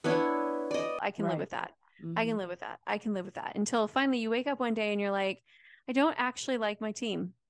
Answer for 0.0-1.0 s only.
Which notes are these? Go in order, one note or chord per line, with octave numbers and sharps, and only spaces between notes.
B3 D4 E4 C#5
D5 D#5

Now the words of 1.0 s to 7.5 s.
I can right. live with that. Mm-hmm. I can mm-hmm. live with that. I can live with that until finally you wake up one day and you're like, I don't actually like my team.